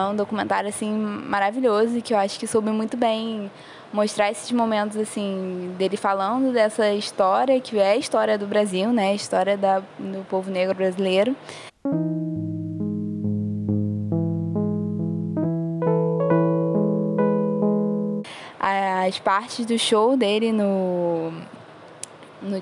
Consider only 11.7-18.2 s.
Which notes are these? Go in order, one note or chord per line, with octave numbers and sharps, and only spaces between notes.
C#4
E3 D#4
G#2
G#3
G#2
G#2
E3
G#3
E3
D#4
E3 E4
B4
E3 A4
C#5
E3 B4
G#3
G#3 B4
G#3